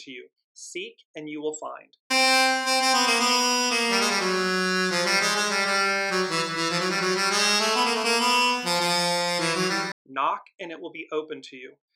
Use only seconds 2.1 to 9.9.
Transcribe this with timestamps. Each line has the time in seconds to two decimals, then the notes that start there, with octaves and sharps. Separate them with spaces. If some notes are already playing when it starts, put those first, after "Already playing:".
Already playing: C4
2.66 C4
2.81 C4
2.94 B3
3.07 A#3
3.20 B3
3.71 A#3
3.91 G3
4.01 G#3
4.11 G3
4.20 F#3
4.91 F3
5.06 G3
5.21 G#3
5.36 G#3
5.50 G3
5.66 G3
6.11 F#3
6.31 E3
6.55 E3
6.71 F3
6.80 F#3
6.90 G3
7.01 F#3
7.15 G3
7.31 G#3
7.61 A3
7.75 B3
7.85 A#3
7.95 A3
8.04 A#3
8.21 B3
8.65 F3
8.80 F3
9.40 E3
9.55 F#3
9.70 G3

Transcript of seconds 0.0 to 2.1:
to you. Seek and you will find.